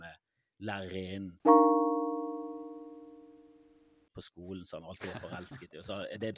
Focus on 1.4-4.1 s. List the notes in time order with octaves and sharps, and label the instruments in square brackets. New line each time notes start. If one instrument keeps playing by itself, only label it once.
[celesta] D4 D#4 A#4 F5 A#5 C#6